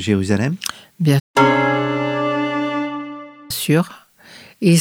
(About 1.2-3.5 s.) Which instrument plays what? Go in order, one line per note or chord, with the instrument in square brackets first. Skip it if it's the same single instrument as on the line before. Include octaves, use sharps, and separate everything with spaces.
[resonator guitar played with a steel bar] C3 C#4 G#4 [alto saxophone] D4